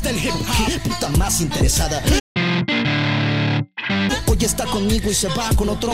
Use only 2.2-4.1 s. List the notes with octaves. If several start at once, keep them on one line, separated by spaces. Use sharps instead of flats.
C2 F3
A#3 D4
A2 D3
G2 G3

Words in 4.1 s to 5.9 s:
Hoy está conmigo y se va con otro